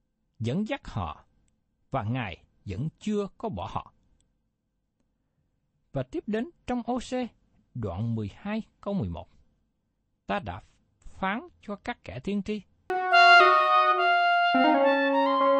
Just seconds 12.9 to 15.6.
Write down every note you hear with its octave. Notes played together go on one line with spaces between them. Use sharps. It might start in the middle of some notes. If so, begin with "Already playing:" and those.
Already playing: F#4
F5
F#4 D#5
F5
C4
D#4
C#4
A5
A#5
C6
C#4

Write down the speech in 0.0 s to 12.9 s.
dẫn dắt họ và Ngài vẫn chưa có bỏ họ. Và tiếp đến trong OC đoạn 12 câu 11. Ta đã phán cho các kẻ tiên tri,